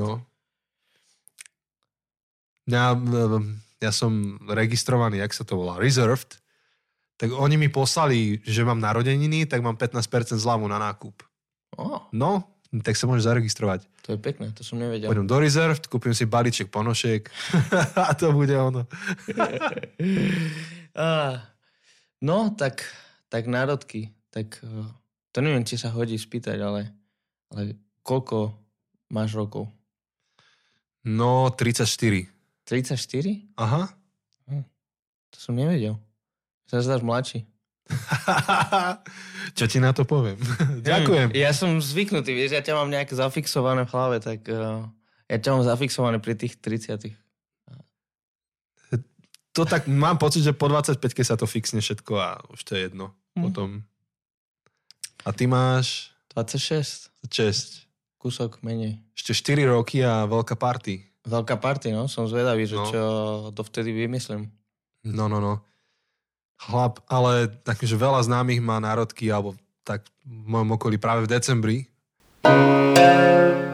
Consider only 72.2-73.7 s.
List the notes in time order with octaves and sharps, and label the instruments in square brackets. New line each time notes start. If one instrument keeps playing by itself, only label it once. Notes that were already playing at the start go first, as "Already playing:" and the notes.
[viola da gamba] C#3 [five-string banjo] D#4 F4 B4
[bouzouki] F3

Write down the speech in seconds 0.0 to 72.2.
No. Ja, ja som registrovaný, jak sa to volá, reserved, tak oni mi poslali, že mám narodeniny, tak mám 15% zľavu na nákup. Oh, No, tak sa môžeš zaregistrovať. to je pekné, to som nevedel. Pôjdem do Reserved, kúpim si balíček ponošiek a to bude ono. No, tak, tak národky. Tak eh, to neviem, či sa hodí spýtať, ale, ale koľko máš rokov? No, 34. 34? Aha. To som nevedel. Sa zdáš mladší. Čo ti na to poviem? Ďakujem. Ja som zvyknutý, vieš, ja ťa mám nejak zafixované v hlave, tak uh, ja ťa mám zafixované pri tých 30 To tak mám pocit, že po 25 sa to fixne všetko a už to je jedno. Hm. Potom. A ty máš 26, česť. kúsok menej. Ešte 4 roky a veľká party. Veľká party, no, som zvedavý, že No. čo dovtedy vymyslím. No, no, no. Chlap, ale takže veľa známych má národky, alebo tak v mojom okolí práve v decembri,